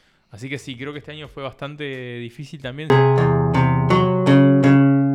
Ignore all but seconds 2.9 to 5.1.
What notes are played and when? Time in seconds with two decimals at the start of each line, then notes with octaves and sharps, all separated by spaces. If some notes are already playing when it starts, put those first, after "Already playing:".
Already playing: C3 G#4
3.18 E2
3.54 C3
3.90 F#3
4.27 C#3
4.64 C#3